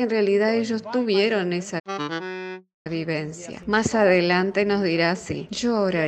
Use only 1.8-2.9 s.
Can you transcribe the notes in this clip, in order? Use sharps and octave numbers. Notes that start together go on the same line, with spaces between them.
G3
D3
E3
F#3